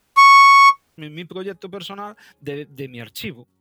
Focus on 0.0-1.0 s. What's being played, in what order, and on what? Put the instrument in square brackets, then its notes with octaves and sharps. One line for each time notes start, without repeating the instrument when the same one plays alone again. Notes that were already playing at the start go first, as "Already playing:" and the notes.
[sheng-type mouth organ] C#6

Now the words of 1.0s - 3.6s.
mi, proyecto personal de, mi archivo.